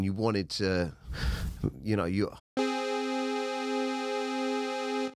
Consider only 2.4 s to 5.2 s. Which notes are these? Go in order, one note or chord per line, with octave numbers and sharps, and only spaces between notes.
C4 G#4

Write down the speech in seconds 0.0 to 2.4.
You wanted to, you know, you.